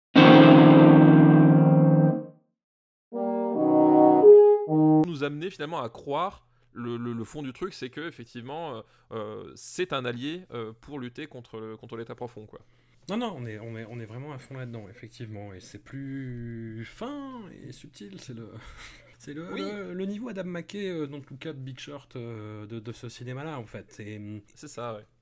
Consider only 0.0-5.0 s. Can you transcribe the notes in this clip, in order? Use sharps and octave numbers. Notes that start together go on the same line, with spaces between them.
D#3 F3 A#3 C4 C#4 D#4
G3 A#3
F#2 B2 D#3 F#3 D#4
G#4
D#3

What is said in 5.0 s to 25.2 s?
nous amener finalement à croire le, fond du truc, c'est que effectivement, euh, euh, c'est un allié euh, pour lutter contre, contre l'État profond, quoi. Non, non, on est, on est, on est vraiment à fond là-dedans, effectivement, et c'est plus fin et subtil, c'est le... C'est le, le, niveau Adam McKay dans le cas de Big Short de, de, ce cinéma-là, en fait. C'est ça, ouais